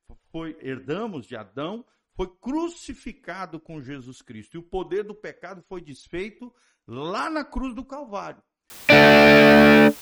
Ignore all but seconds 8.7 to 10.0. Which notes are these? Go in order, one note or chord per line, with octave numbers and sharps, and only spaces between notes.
A3 D4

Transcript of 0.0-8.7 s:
foi herdamos de Adão, foi crucificado com Jesus Cristo e o poder do pecado foi desfeito lá na cruz do Calvário.